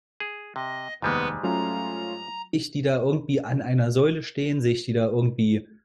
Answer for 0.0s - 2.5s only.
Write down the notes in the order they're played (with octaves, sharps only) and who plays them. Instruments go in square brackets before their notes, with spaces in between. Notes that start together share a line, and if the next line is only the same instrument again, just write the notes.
[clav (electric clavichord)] G#4
[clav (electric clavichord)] C3 [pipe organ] D#5
[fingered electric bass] F1 D#2 [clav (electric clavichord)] G#2 G3 G#3 [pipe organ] B3 B4
[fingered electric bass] F#3 [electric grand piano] A3 C#4 F4 [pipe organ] A#5